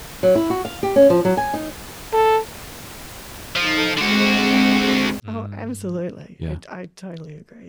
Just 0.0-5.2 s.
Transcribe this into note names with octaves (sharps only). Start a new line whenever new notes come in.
F#3
E4
F#4
F5
G4
C#4
F3
F#3
G#5
D#4
A4
F3 D#4 A4
D3 G#3 C4 F#4